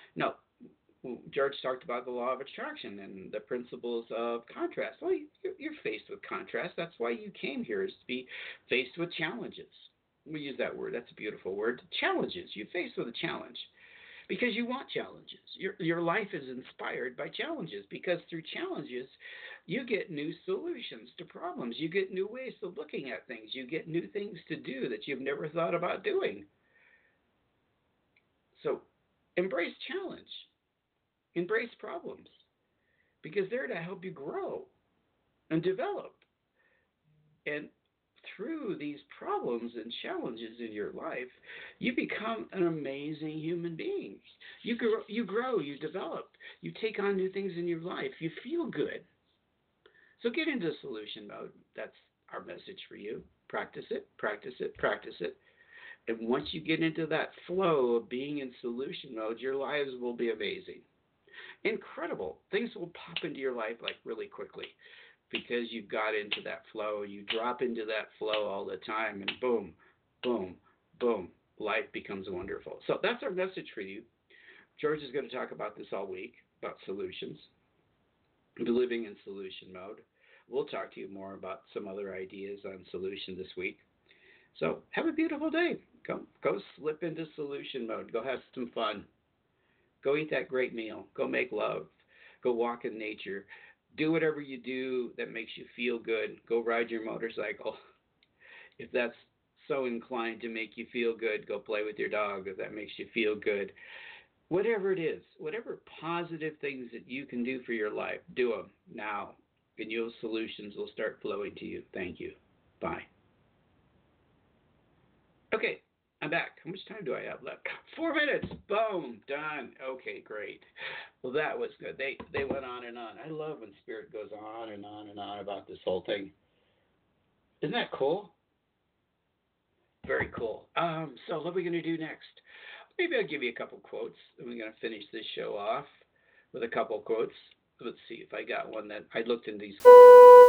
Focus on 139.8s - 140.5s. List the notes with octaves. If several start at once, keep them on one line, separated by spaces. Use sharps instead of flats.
B4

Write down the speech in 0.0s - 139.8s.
No, George talked about the law of attraction and the principles of contrast. Well, you're faced with contrast. That's why you came here, is to be faced with challenges. We use that word. That's a beautiful word. Challenges. You're faced with a challenge because you want challenges. Your your life is inspired by challenges because through challenges you get new solutions to problems. You get new ways of looking at things. You get new things to do that you've never thought about doing. So embrace challenge. Embrace problems because they're to help you grow and develop. And through these problems and challenges in your life, you become an amazing human being. You grow, you grow, you develop, you take on new things in your life, you feel good. So get into solution mode. That's our message for you. Practice it, practice it, practice it. And once you get into that flow of being in solution mode, your lives will be amazing. Incredible. Things will pop into your life like really quickly because you've got into that flow. You drop into that flow all the time, and boom, boom, boom, life becomes wonderful. So that's our message for you. George is going to talk about this all week about solutions, living in solution mode. We'll talk to you more about some other ideas on solution this week. So have a beautiful day. Go go slip into solution mode. Go have some fun. Go eat that great meal. Go make love. Go walk in nature do whatever you do that makes you feel good. Go ride your motorcycle. If that's so inclined to make you feel good, go play with your dog if that makes you feel good. Whatever it is, whatever positive things that you can do for your life, do them now, and your solutions will start flowing to you. Thank you. Bye. Okay, I'm back. How much time do I have left? Four minutes. Boom. Done. Okay, great. Well, that was good. They they went on and on. I love when Spirit goes on and on and on about this whole thing. Isn't that cool? Very cool. Um, so what are we to do next? Maybe I'll give you a couple quotes, and we're to finish this show off with a couple quotes. Let's see if I got one that I looked in these